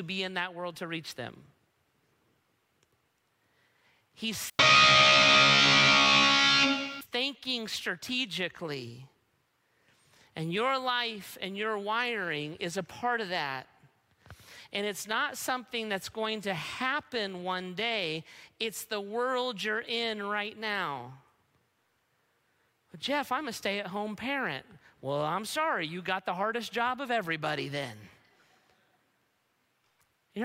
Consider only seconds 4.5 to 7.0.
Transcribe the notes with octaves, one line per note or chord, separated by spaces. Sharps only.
C#4 D#5